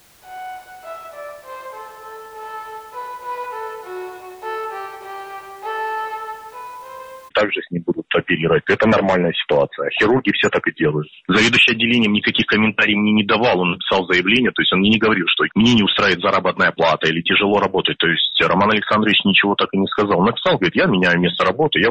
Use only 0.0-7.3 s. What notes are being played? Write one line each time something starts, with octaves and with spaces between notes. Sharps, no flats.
F#5
E5
D5
C5
A4
A4
A4
B4
B4
A4
F#4
A4
G4
G4
A4
B4
C5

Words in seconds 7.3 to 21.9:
также с ним будут оперировать. Это нормальная ситуация. Хирурги все так и делают. Заведующий отделением никаких комментариев мне не давал, он написал заявление, то есть он мне не говорил, что мне не устраивает заработная плата или тяжело работать. То есть Роман Александрович ничего так и не сказал. Он написал, говорит, я меняю место работы, я